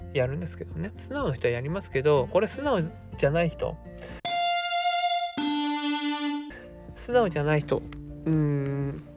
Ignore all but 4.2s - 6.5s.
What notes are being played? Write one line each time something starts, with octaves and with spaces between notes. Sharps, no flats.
F5
D4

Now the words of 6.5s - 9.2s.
素直じゃない人うん